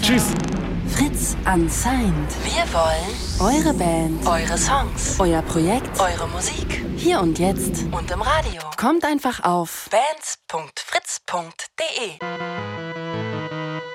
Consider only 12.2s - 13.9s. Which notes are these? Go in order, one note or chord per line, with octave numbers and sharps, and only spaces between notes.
F3 B4
F3
G#2
E3
E3
A2
D#3
D#3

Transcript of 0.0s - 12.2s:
Tschüss. Fritz Unsigned. Wir wollen eure Band, eure Songs, euer Projekt, eure Musik. Hier und jetzt und im Radio. Kommt einfach auf bands.fritz.de.